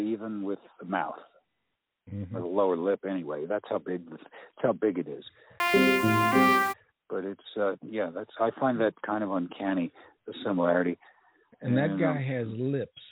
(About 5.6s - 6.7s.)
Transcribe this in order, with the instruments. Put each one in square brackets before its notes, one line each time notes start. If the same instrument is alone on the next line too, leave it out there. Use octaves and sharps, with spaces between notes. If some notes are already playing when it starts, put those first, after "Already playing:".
Already playing: [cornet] F4
[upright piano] G3 C4
[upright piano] A2 [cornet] F4
[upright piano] G3 C4 [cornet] G4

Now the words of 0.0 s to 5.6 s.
even with the mouth, mm-hmm. or the lower lip anyway. That's how big that's how big it is.